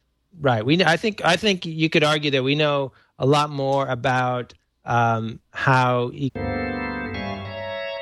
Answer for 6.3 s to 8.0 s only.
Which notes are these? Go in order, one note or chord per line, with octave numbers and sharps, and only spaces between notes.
D2 G2 A#3 B3 A4 C5
G2 G3 E5 F5 G#5 C#6
C#5 E5 A#5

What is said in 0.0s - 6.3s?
Right. We. I think. I think you could argue that we know a lot more about um, how E.